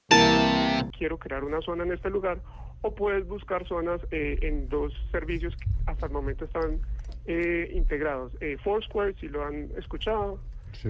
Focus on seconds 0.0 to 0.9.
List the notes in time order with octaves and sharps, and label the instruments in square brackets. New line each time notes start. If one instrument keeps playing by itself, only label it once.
[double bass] C2 [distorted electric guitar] C3 [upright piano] E3 A#3 [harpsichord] A5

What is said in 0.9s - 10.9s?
quiero crear una zona en este lugar, o puedes buscar zonas eh, en dos servicios que hasta el momento están eh, integrados. Eh, Foursquare, si lo han escuchado, Sí.